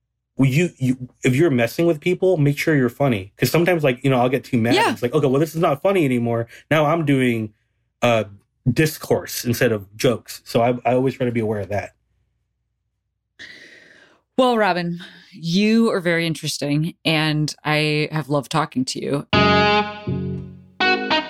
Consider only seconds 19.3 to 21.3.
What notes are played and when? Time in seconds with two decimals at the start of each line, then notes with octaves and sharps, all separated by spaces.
19.33 F#2 C#3 F#3 G#3
20.07 F#2 C#3 F#3
20.80 G#3 C4 D#4 F#4 A#4
21.12 D#4